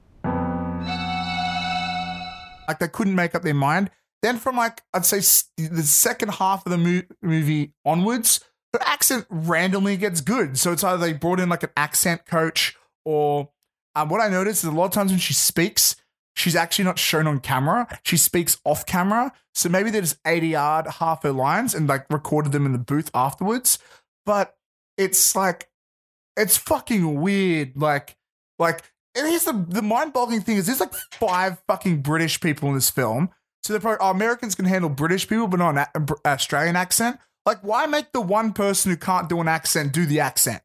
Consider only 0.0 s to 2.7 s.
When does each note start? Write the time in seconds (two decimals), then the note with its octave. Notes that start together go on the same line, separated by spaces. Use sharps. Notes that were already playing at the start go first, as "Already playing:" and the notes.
0.24 F2 B3
0.83 F#5 E6